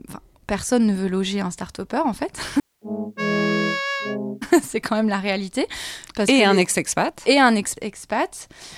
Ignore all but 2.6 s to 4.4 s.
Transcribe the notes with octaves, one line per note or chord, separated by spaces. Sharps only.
G#2 G#3 A3
E3 G#3 C#5
C3 G#3